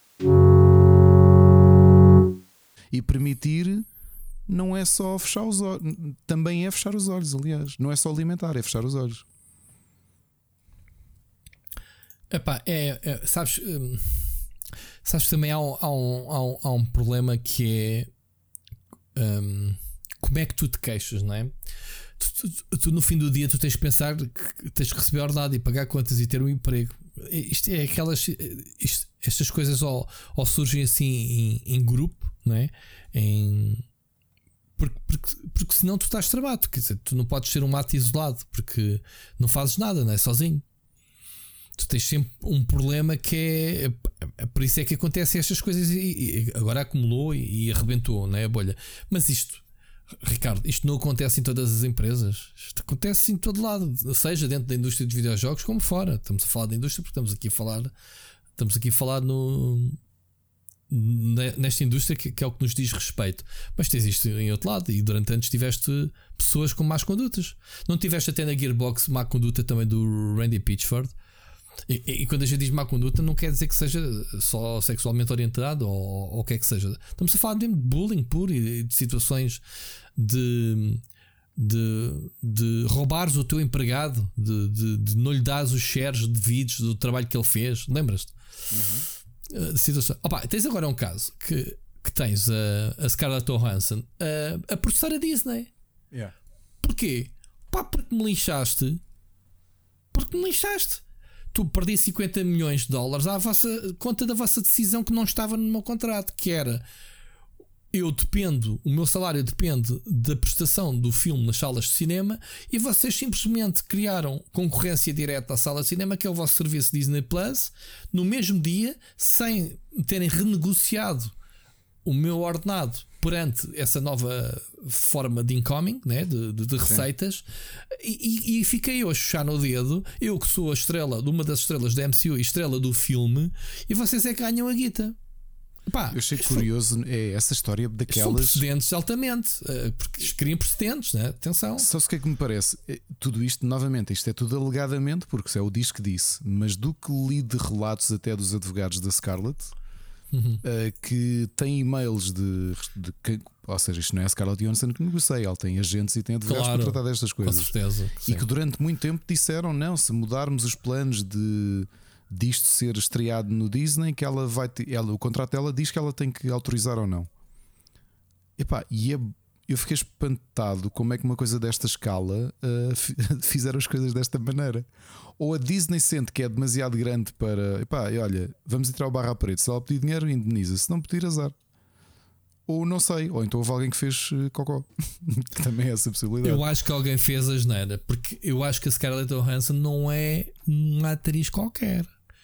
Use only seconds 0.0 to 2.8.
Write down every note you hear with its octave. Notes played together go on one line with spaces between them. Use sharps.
F#2 C#3 F#3